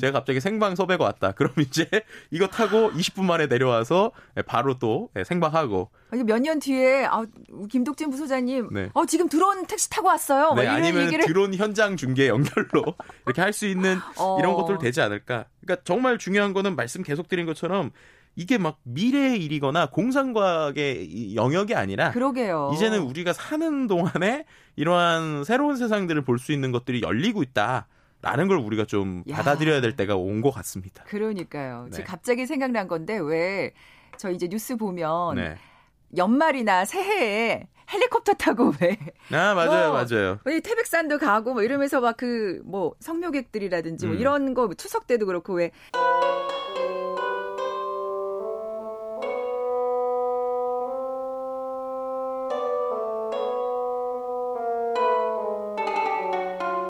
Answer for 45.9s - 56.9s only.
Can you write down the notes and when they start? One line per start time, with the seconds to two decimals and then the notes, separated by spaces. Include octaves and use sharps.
45.94 F3 B4
46.22 C#5
46.49 C#5
46.68 G3
46.75 F#3 C5
47.17 G3 B4
47.58 C5
48.40 A3
48.80 A3
49.17 C4
49.22 B3 C#5
50.81 B3
50.86 C4
52.50 B3 D5
52.91 A3
53.32 B3 C#5
54.14 B3
54.55 A#3
54.95 A3 B4
55.38 G#3
55.77 G3 A4
55.87 G#4
55.96 A4
56.06 G4
56.19 F#3
56.33 F#4
56.60 F4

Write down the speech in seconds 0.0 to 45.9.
제가 갑자기 생방 섭외가 왔다. 그럼 이제 이거 타고 20분 만에 내려와서 바로 또 예, 생방하고 아니 몇 년 뒤에 아 김독진 부소장님 네. 어 지금 드론 택시 타고 왔어요. 네, 아니면 얘기를... 드론 현장 중계 연결로 이렇게 할 수 있는 어... 이런 것들 되지 않을까. 그러니까 정말 중요한 거는 말씀 계속 드린 것처럼 이게 막 미래의 일이거나 공상과학의 영역이 아니라 그러게요. 이제는 우리가 사는 동안에 이러한 새로운 세상들을 볼 수 있는 것들이 열리고 있다. 라는 걸 우리가 좀 야. 받아들여야 될 때가 온 것 같습니다. 그러니까요. 네. 지금 갑자기 생각난 건데 왜 저 이제 뉴스 보면 네. 연말이나 새해에 헬리콥터 타고 왜. 아, 맞아요, 뭐, 맞아요. 왜 태백산도 가고 뭐 이러면서 막 그 뭐 성묘객들이라든지 뭐 음. 이런 거 추석 때도 그렇고 왜